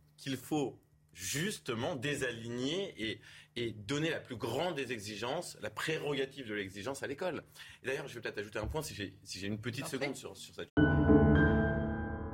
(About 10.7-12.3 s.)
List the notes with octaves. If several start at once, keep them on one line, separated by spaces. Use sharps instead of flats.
E1 D2 D3 A3 F#6
E1 D2 D3 A3
A2 E3 G6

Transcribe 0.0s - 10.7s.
qu'il faut justement désaligner et, donner la plus grande des exigences, la prérogative de l'exigence à l'école. Et d'ailleurs, je vais peut-être ajouter un point, si j'ai une petite seconde sur, cette